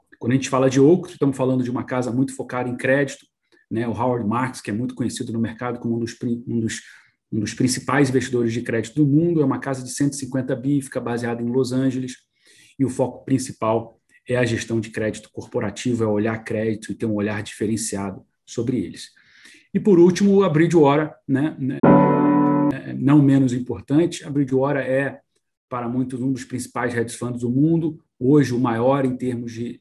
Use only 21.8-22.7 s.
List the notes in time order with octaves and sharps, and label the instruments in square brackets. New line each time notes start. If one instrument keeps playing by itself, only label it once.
[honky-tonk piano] D3 F#3 B3 D4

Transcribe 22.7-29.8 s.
não menos importante, a Bridgewater é para muitos um dos principais hedge funds do mundo, hoje o maior em termos de,